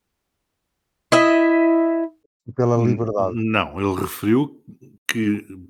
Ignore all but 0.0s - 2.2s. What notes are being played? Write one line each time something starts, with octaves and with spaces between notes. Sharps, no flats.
E4 D#5 E5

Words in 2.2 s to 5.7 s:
e pela liberdade. Não, ele referiu que